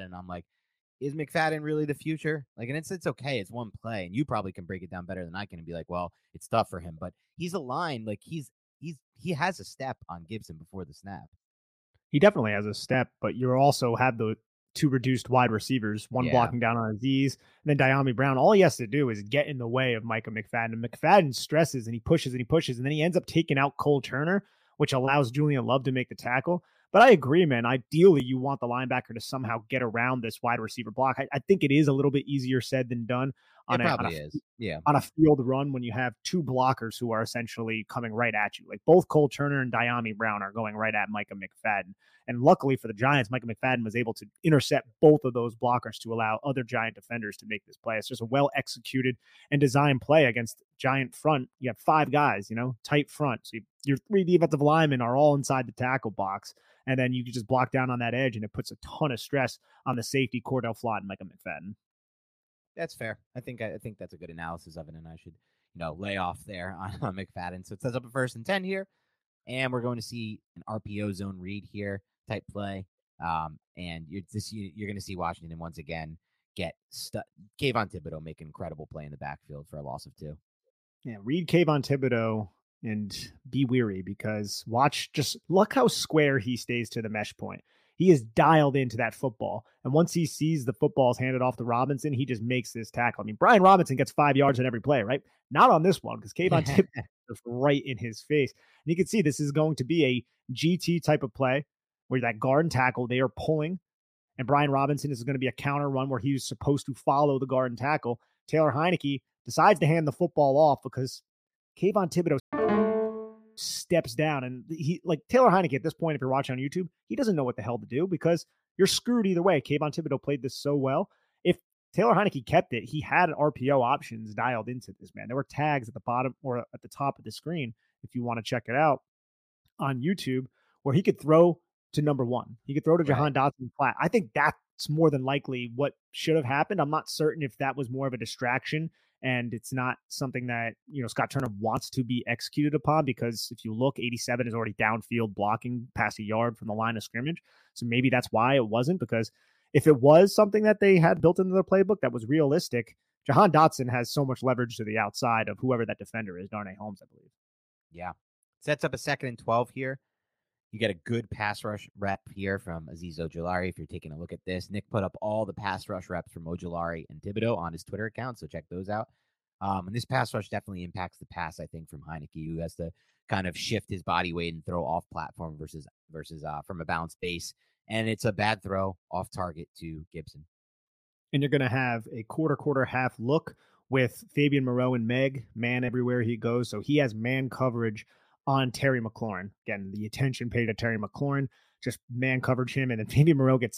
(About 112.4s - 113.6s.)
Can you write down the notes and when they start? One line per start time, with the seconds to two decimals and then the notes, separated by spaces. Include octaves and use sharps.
112.53 D4
112.58 A3
112.63 F4
112.68 G#3
112.74 A3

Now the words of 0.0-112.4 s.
and I'm like, is McFadden really the future? Like, and it's it's okay. It's one play, and you probably can break it down better than I can and be like, well, it's tough for him, but he's aligned. Like he's he's he has a step on Gibson before the snap. He definitely has a step, but you also have the two reduced wide receivers, one yeah. blocking down on Azeez, and then Dyami Brown. All he has to do is get in the way of Micah McFadden. And McFadden stresses and he pushes and he pushes, and then he ends up taking out Cole Turner, which allows Julian Love to make the tackle. But I agree, man. Ideally, you want the linebacker to somehow get around this wide receiver block. I, I think it is a little bit easier said than done on, it a, on a, is. Yeah. on a field run when you have two blockers who are essentially coming right at you. Like both Cole Turner and Dyami Brown are going right at Micah McFadden. And luckily for the Giants, Micah McFadden was able to intercept both of those blockers to allow other Giant defenders to make this play. It's just a well executed and designed play against Giant front. You have five guys, you know, tight front. So you, your three defensive linemen are all inside the tackle box. And then you can just block down on that edge, and it puts a ton of stress on the safety, Cordell Flott and Micah McFadden. That's fair. I think I think that's a good analysis of it, and I should you know lay off there on, on McFadden. So it sets up a first and ten here, and we're going to see an RPO zone read here type play, um, and you're this you're going to see Washington once again get stuck. Kayvon Thibodeaux make an incredible play in the backfield for a loss of two. Yeah, read Kayvon Thibodeaux and be weary because watch just look how square he stays to the mesh point he is dialed into that football. And once he sees the footballs handed off to Robinson, he just makes this tackle. I mean, Brian Robinson gets five yards on every play, right? Not on this one because Kayvon Tip is right in his face. And you can see this is going to be a GT type of play where that guard and tackle, they are pulling. And Brian Robinson is going to be a counter run where he's supposed to follow the guard and tackle. Taylor Heinicke decides to hand the football off because Kayvon Thibodeaux